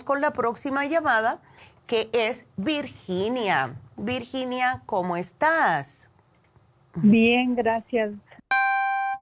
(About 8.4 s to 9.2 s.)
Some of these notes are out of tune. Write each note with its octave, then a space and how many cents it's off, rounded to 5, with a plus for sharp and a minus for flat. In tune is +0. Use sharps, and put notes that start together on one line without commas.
G5 +0 C6 +0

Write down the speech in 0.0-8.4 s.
con la próxima llamada, que es Virginia. Virginia, ¿cómo estás? Bien, gracias,